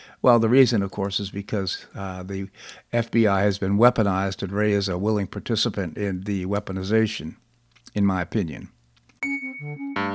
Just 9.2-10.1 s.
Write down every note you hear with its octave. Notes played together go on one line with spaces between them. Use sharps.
C#4 C#7
C4
D3
C#4
G2 A3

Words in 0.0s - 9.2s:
Well, the reason, of course, is because uh, the FBI has been weaponized, and Ray is a willing participant in the weaponization, in my opinion.